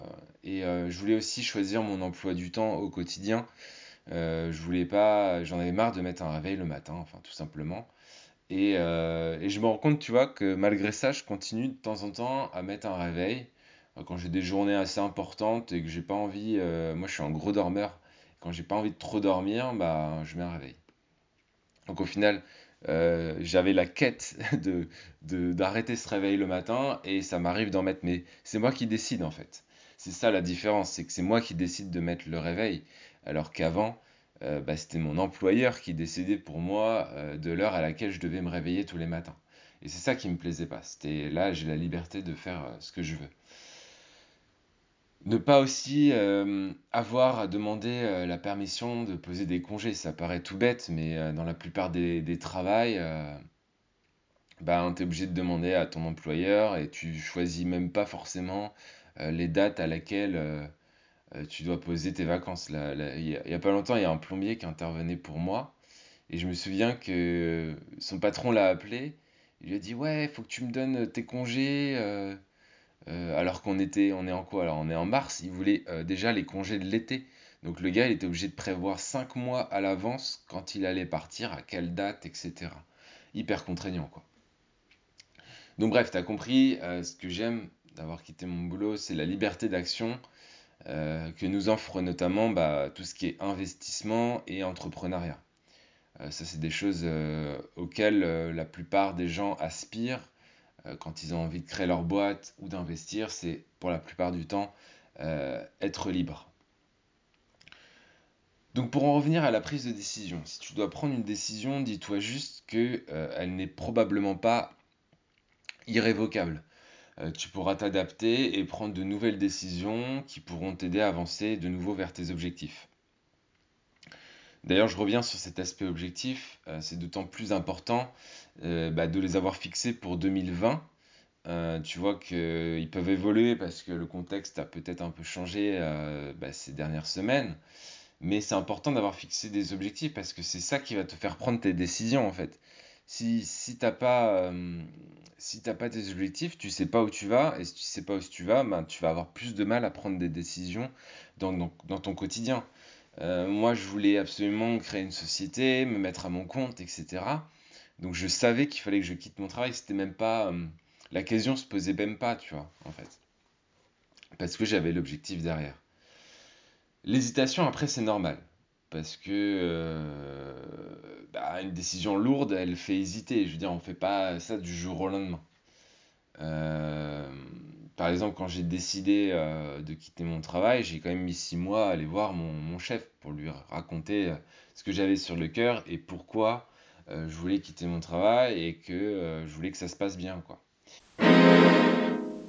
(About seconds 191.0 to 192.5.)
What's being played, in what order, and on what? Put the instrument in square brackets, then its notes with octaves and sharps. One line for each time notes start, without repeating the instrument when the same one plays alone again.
[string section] F3 G#3 A3 B3 C4 D#4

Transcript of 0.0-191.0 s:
et je voulais aussi choisir mon emploi du temps au quotidien. je voulais pas, j'en avais marre de mettre un réveil le matin, enfin tout simplement. Et, et, je me rends compte, tu vois, que malgré ça, je continue de temps en temps à mettre un réveil. Quand j'ai des journées assez importantes et que j'ai pas envie, moi je suis un gros dormeur, quand j'ai pas envie de trop dormir, bah je mets un réveil. Donc au final, euh, j'avais la quête de, d'arrêter ce réveil le matin et ça m'arrive d'en mettre, mais c'est moi qui décide en fait. C'est ça la différence, c'est que c'est moi qui décide de mettre le réveil, alors qu'avant, euh, bah, c'était mon employeur qui décidait pour moi euh, de l'heure à laquelle je devais me réveiller tous les matins. Et c'est ça qui me plaisait pas. C'était là, j'ai la liberté de faire ce que je veux. Ne pas aussi euh, avoir à demander euh, la permission de poser des congés, ça paraît tout bête, mais euh, dans la plupart des, des travails, ben, tu es obligé de demander à ton employeur et tu choisis même pas forcément les dates à laquelle tu dois poser tes vacances. il n'y a, pas longtemps, il y a un plombier qui intervenait pour moi et je me souviens que son patron l'a appelé. Il lui a dit Ouais, faut que tu me donnes tes congés. Euh, alors qu'on était, on est en quoi Alors on est en mars, il voulait euh, déjà les congés de l'été. Donc le gars, il était obligé de prévoir 5 mois à l'avance quand il allait partir, à quelle date, etc. Hyper contraignant, quoi. Donc bref, t'as compris, euh, ce que j'aime d'avoir quitté mon boulot, c'est la liberté d'action que nous offre notamment bah, tout ce qui est investissement et entrepreneuriat. ça, c'est des choses auxquelles la plupart des gens aspirent quand ils ont envie de créer leur boîte ou d'investir. C'est pour la plupart du temps être libre. Donc pour en revenir à la prise de décision, si tu dois prendre une décision, dis-toi juste qu'elle elle n'est probablement pas irrévocable. Euh, tu pourras t'adapter et prendre de nouvelles décisions qui pourront t'aider à avancer de nouveau vers tes objectifs. D'ailleurs, je reviens sur cet aspect objectif. Euh, c'est d'autant plus important euh, bah, de les avoir fixés pour 2020. tu vois qu'ils peuvent évoluer parce que le contexte a peut-être un peu changé bah, ces dernières semaines. Mais c'est important d'avoir fixé des objectifs parce que c'est ça qui va te faire prendre tes décisions en fait si, si t'as pas, euh, si pas tes objectifs, tu sais pas où tu vas, et si tu sais pas où tu vas, ben, tu vas avoir plus de mal à prendre des décisions dans, dans, ton quotidien. Euh, moi, je voulais absolument créer une société, me mettre à mon compte, etc. Donc, je savais qu'il fallait que je quitte mon travail. C'était même pas, euh, la question se posait même pas, tu vois, en fait, parce que j'avais l'objectif derrière. L'hésitation, après, c'est normal parce que euh, bah, une décision lourde, elle fait hésiter. Je veux dire, on fait pas ça du jour au lendemain. Par exemple, quand j'ai décidé euh, de quitter mon travail, j'ai quand même mis six mois à aller voir mon, chef pour lui raconter ce que j'avais sur le cœur et pourquoi je voulais quitter mon travail et que je voulais que ça se passe bien,